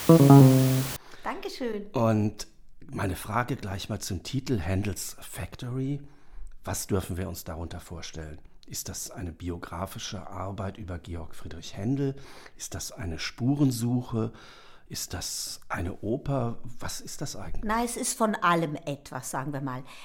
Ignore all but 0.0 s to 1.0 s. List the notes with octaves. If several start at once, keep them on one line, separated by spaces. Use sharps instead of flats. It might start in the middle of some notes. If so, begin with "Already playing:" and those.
E3
C#3
C#3
C3